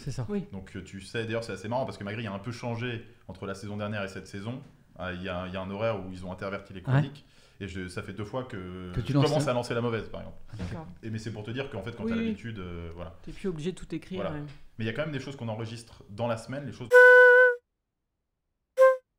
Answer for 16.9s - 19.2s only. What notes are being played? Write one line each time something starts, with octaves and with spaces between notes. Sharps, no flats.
B4
C5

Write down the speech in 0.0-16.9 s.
C'est ça. Oui. Donc, euh, tu sais, d'ailleurs, c'est assez marrant parce que ma grille a un peu changé entre la saison dernière et cette saison. Ah, Il y, a, il y a un horaire où ils ont interverti les chroniques. Et je- ça fait deux fois que, Que tu je commence ça. à lancer la mauvaise, par exemple. D'accord. Et, mais c'est pour te dire qu'en fait, quand Oui, tu as l'habitude, euh, voilà. T'es plus obligé de tout écrire. Voilà. ouais. Mais il y a quand même des choses qu'on enregistre dans la semaine, les choses